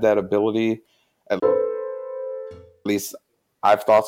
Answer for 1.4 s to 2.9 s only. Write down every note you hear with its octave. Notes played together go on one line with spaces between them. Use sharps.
A4 B4 C5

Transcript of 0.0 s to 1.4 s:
that ability. At